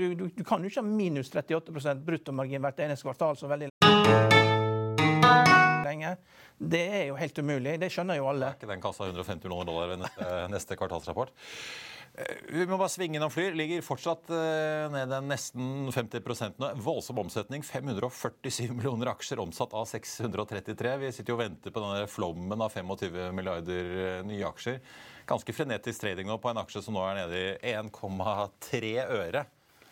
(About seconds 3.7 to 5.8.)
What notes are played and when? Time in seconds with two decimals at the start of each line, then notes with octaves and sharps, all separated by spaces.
3.82 G#3
4.04 A2
4.31 A4
4.98 D#3
5.22 B3
5.46 F#4